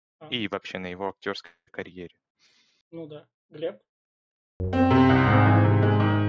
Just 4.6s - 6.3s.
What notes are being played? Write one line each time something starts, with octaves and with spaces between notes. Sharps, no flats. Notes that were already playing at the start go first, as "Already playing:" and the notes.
Already playing: F#2
C4
C3
C2
G#2 C4
E3
C3
G#3
D#3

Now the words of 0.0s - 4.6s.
А, и вообще на его актерской карьере. ну да. Глеб?